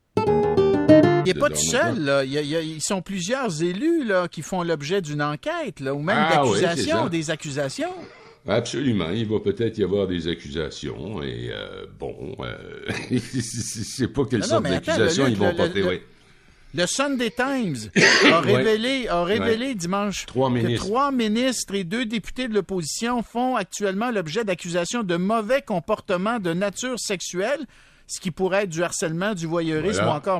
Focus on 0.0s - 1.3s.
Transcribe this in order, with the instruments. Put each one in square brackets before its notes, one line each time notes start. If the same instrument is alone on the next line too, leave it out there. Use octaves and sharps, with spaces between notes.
[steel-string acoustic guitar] A4
D#2 G#4
D#2
D#2 G4
D#2 D4
D3 D#4
D3 F4